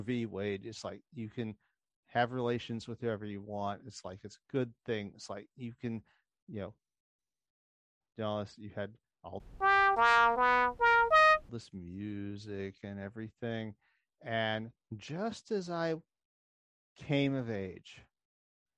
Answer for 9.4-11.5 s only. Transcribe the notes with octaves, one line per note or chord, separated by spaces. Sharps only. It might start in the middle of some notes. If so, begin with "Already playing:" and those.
G4
A#3
B3
A#4
D#5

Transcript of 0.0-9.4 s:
v. Wade. It's like you can have relations with whoever you want. It's like it's a good thing. It's like you can, you know, know, you had all